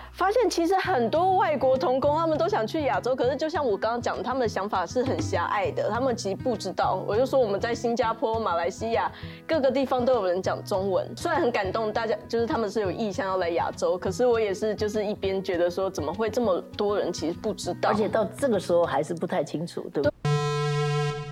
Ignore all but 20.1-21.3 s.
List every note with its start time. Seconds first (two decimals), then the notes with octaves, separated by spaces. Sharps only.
20.25 D3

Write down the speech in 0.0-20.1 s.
发现其实很多外国童工他们都想去亚洲，可是就像我刚刚讲，他们的想法是很狭隘的，他们其实不知道。我就说我们在新加坡、马来西亚各个地方都有人讲中文，虽然很感动，大家就是他们是有意向要来亚洲，可是我也是就是一边觉得说，怎么会这么多人其实不知道，而且到这个时候还是不太清楚，对不对？